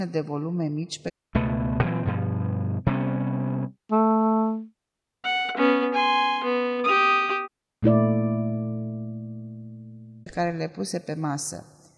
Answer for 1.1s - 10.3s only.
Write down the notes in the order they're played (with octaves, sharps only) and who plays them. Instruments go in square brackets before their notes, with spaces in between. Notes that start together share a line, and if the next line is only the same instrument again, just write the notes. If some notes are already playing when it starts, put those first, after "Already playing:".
[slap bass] C#2 B2 A3 B3
A#2 E3 F#3 C4
G2 B2 F3
C3 G3 B3 C#4
[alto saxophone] A3
[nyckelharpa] F#5
B3 C#4
G#5 C6
B3
G4 D#6
[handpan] A#2 A3 E4 D5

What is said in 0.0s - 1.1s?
de volume mici pe